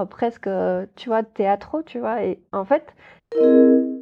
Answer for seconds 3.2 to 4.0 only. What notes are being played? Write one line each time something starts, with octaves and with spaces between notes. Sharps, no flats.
C4 E4 G#4 A#4 D#5